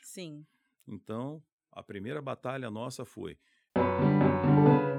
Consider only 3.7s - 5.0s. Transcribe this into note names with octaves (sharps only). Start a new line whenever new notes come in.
F#2 B4
D3 G3
F#2
D3 G3
A4
C#3 B4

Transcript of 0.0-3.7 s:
Sim. Então, a primeira batalha nossa foi